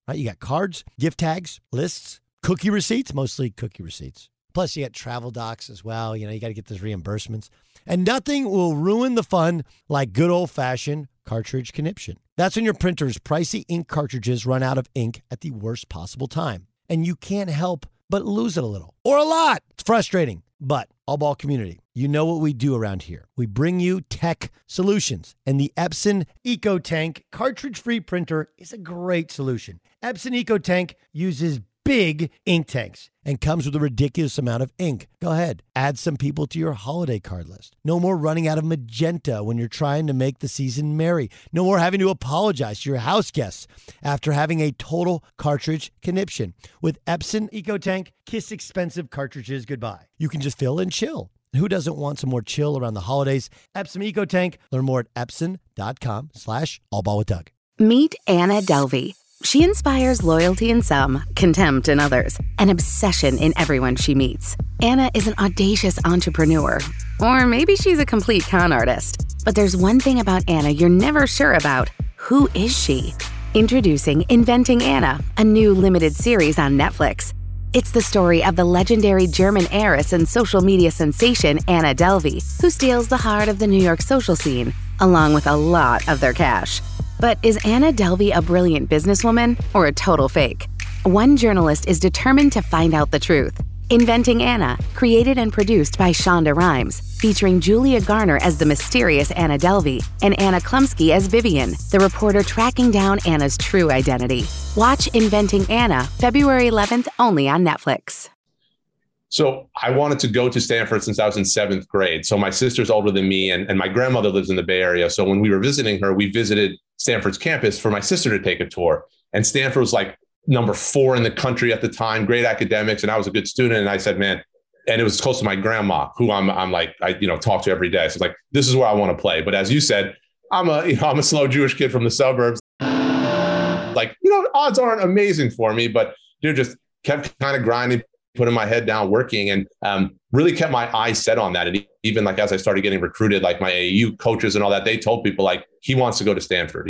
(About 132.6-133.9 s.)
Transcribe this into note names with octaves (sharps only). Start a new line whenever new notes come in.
C3 C4 D4 E4 A4
F2 A2 F3 D4 F4 D5